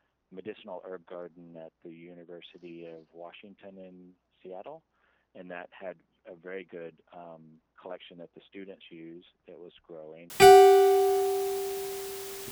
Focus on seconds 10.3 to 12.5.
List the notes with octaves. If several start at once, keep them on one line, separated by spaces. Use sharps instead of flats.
G4 F#5